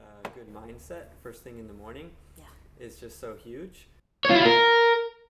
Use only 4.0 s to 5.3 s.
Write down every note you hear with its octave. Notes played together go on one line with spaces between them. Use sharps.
C#5
F4
E4
F4
A#4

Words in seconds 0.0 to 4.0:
a good mindset first thing in the morning. Yeah. Is just so huge.